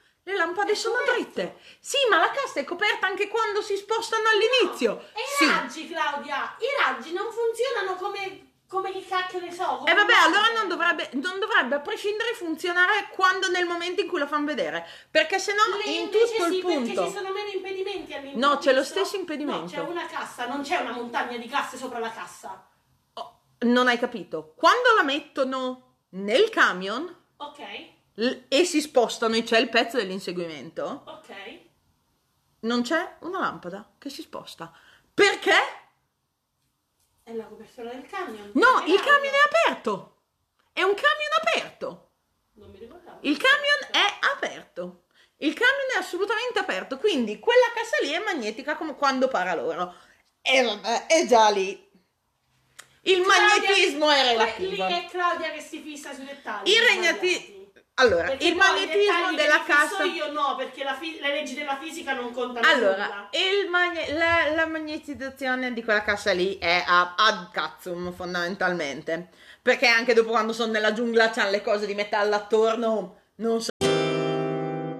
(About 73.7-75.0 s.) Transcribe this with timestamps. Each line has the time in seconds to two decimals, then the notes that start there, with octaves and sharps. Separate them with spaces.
73.81 D#3 E3 C4 G4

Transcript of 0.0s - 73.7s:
le lampade È sono coperto. dritte. Sì, ma la cassa è coperta anche quando si spostano all'inizio. E i sì. raggi, Claudia, i raggi non funzionano come. Come che cacchio ne so. E vabbè, allora non dovrebbe, non dovrebbe a prescindere funzionare quando nel momento in cui lo fanno vedere. Perché se no, in tutto sì, il perché punto. ci sono meno impedimenti all'interno. No, c'è lo stesso impedimento. No, c'è una cassa, non c'è una montagna di casse sopra la cassa. Oh, non hai capito. Quando la mettono nel camion Ok, l- e si spostano e c'è il pezzo dell'inseguimento, ok. non c'è una lampada che si sposta. Perché? È la copertura del camion. No, il camion è aperto. È un camion aperto. Non mi ricordavo. Il camion è aperto. Il camion è assolutamente aperto, quindi quella cassa lì è magnetica come quando para loro. E vabbè, è già lì. Il Claudia- magnetismo è relativo. Lì è Claudia che si fissa sui dettagli. Il regnati- Allora, Perché il magnetismo della cassa. io no, perché la fi- le leggi della fisica non contano Allora, magne- la, la magnetizzazione di quella cassa lì è a, ad cazzum fondamentalmente. Perché anche dopo quando sono nella giungla c'hanno le cose di metallo attorno, non si